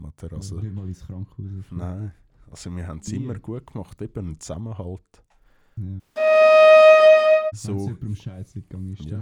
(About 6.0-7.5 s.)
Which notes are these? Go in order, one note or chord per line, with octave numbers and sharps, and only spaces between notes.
D#5